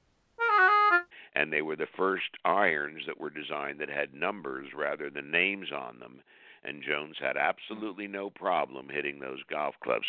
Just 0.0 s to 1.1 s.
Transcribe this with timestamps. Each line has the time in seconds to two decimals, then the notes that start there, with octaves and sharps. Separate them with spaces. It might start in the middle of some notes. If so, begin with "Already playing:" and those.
0.40 A#4
0.49 G#4
0.58 F#4
0.69 G#4
0.91 F4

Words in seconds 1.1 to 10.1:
and they were the first irons that were designed that had numbers rather than names on them. And Jones had absolutely no problem hitting those golf clubs.